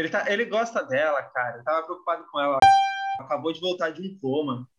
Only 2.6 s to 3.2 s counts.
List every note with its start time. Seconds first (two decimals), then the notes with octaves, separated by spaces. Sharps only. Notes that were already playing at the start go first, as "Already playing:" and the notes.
2.62 G5